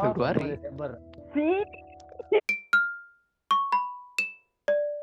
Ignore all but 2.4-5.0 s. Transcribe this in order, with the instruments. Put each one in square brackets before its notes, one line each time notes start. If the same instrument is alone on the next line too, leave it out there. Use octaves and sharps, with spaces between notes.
[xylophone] D7
F6
C#6
B5
E7
D5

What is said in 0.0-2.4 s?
Februari. Desember. Sih.